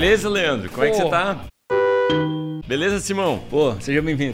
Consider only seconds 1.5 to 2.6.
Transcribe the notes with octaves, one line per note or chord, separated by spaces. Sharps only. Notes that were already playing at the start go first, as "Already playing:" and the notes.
G4 B4
D#3 G7